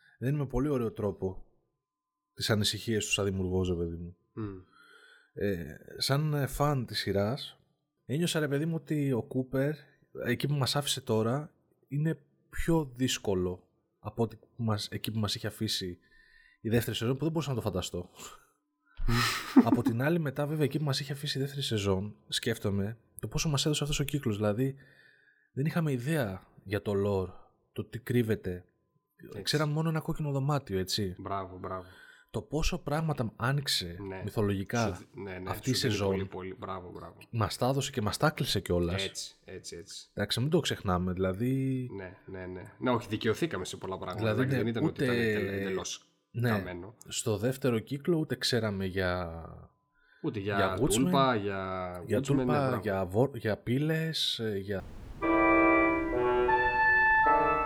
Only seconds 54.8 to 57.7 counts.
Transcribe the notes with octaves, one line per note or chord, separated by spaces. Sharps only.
A2 D#3 E4 G4 B5 D6
B2
A5
D3 D#3 E5 E6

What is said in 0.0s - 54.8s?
δεν με πολύ ωραίο τρόπο τις ανησυχίες του σαν δημιουργός, ρε παιδί μου. Ε, σαν φαν της σειράς, ένιωσα ρε παιδί μου ότι ο Κούπερ, εκεί που μας άφησε τώρα, είναι πιο δύσκολο από ότι μας, εκεί που μας είχε αφήσει η δεύτερη σεζόν, που δεν μπορούσα να το φανταστώ. από την άλλη μετά βέβαια εκεί που μας είχε αφήσει η δεύτερη σεζόν, σκέφτομαι το πόσο μας έδωσε αυτός ο κύκλος, δηλαδή δεν είχαμε ιδέα για το lore, το τι κρύβεται έτσι. Ξέραμε μόνο ένα κόκκινο δωμάτιο, έτσι. Μπράβο, μπράβο. Το πόσο πράγματα άνοιξε ναι. μυθολογικά ναι, ναι, αυτή η σεζόν. Πολύ, πολύ. Μπράβο, μπράβο. Μας τα έδωσε και μας τα κλείσε κιόλας. Έτσι, έτσι, έτσι. Εντάξει, μην το ξεχνάμε. Δηλαδή. Ναι, ναι, ναι. Ναι, όχι, δικαιωθήκαμε σε πολλά πράγματα. Δηλαδή, ναι, δεν ήταν ούτε... ότι ήταν εντελώς ναι, καμένο. Στο δεύτερο κύκλο ούτε ξέραμε για. Ούτε για, για τούλπα, για, για, τούλπα, ναι, για, για πύλες, για...